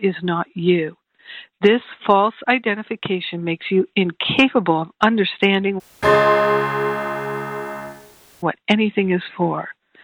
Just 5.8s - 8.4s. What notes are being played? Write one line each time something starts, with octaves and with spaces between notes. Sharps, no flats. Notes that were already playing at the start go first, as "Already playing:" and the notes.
C#2 G#4 D#5 C6 A6